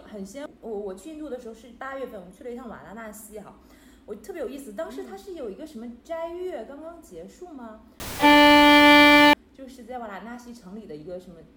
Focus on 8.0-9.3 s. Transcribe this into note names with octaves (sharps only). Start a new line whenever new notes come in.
D4